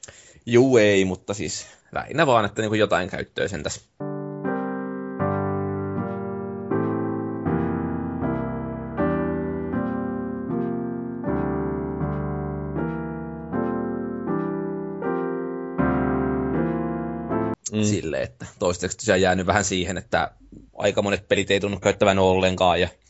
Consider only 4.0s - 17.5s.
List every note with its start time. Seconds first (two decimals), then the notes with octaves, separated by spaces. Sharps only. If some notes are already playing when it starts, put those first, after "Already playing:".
Already playing: D3 G3 D4
4.44 G3 C4 G4 A#4
5.19 G2 D3 G3 D4 G4
5.95 A#2 G3 A#3
6.71 A2 E3 A3 C4 G4
7.46 F2 C3 E3 A#3
8.21 C2 C3 E3 A#3 E4
8.97 E2 E3 G3 D4 G4
9.73 A#2 G3 C4
10.49 C3 F3 A#3
11.24 D2 C3 E3 G3 D4
12.00 D2 D3 G3
12.76 E3 A#3 E4 A#4
13.51 A#2 G3 C4 F4 A4
14.27 E3 G3 D4 G4
15.02 F3 C4 G4 A#4
15.78 D2 C3 G3 C4 F4
16.54 E3 A#3 F4 C5
17.29 A2 F3 C4 E4 A4